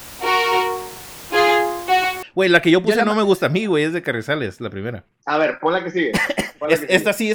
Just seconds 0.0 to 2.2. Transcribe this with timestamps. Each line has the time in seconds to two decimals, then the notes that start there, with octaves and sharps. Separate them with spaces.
0.23 F#4 A#4
1.33 F4 G#4
1.88 F#4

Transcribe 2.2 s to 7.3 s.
Güey, la que yo puse no me gusta a mí, güey, es de Carrizales, la primera. A ver, pon la que sigue. pon la Es- que esta sigue.